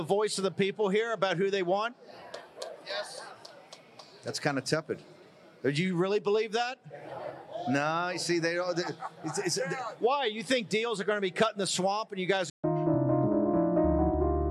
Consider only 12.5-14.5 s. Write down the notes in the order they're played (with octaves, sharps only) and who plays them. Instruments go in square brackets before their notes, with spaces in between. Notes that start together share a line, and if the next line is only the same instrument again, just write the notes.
[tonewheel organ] D#3 [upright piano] D#4 F4
[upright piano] D4 E4
[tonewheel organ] C3
[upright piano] D#4 F4
[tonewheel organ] G#3 [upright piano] F4
[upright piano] D4 E4
F4
[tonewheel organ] F3 [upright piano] D4 E4
[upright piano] D#4 F4
[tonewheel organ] D2
[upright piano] E4 F#4
[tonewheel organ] D2
[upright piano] F4 G4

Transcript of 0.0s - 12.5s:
voice of the people here about who they want? Yes. That's kind of tepid. Do you really believe that? No, you see, they don't. It's, it's, why you think deals are going to be cut in the swamp and you guys